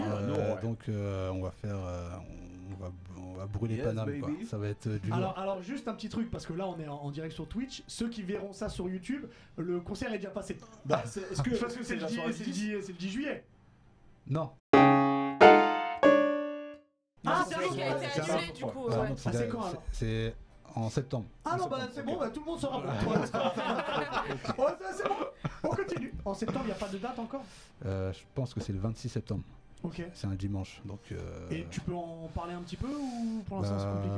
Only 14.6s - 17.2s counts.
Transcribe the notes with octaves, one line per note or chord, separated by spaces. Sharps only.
C#3 G5
D#4 F4 A4 F5 F#5
D4 C#5